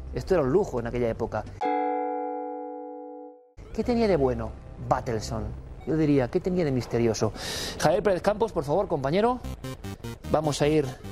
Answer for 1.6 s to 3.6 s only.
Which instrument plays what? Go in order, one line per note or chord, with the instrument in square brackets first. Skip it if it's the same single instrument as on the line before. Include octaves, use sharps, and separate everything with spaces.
[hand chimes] D4 A4 B4 F#5 G#5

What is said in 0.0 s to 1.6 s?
Esto era un lujo en aquella época.